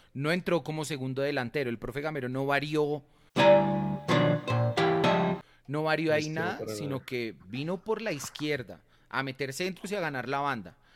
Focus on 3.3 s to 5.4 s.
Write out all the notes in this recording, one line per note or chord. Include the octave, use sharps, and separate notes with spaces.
D2 G3 E4 D5 G#5 A#5
B2 D#3 F3 F#3 D4 D5
A#2 C5
E3 E4 G4 F5
C#2 F3 G3 D#5 E5 A5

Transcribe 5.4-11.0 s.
no varió ahí nada, sino nada. que vino por la izquierda a meter centros y a ganar la banda.